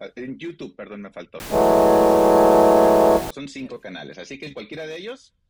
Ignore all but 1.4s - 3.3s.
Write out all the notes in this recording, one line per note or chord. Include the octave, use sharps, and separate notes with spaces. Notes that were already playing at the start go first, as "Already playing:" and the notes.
E3 F#3 G#3 A3